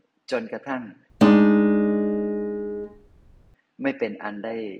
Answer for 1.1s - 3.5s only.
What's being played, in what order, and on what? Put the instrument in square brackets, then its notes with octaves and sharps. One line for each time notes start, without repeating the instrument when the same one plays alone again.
[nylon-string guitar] G#3 D4 D#4